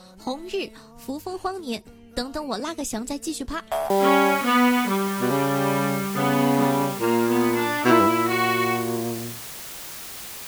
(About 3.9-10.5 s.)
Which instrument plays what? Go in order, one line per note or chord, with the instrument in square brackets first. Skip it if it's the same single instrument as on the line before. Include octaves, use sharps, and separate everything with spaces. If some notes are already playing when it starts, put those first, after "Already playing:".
Already playing: [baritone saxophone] G3
[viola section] C#4
B3
G3
[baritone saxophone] B2
C#3
[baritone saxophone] C#3 [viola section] B3
[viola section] G3
[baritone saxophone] A#2 [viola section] A#3
[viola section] B3
D4
[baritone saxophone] B2 [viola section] E4
[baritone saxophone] A#2
G2
A#2
[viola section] F#4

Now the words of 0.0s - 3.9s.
红日扶风荒年，等等我拉个翔再继续趴，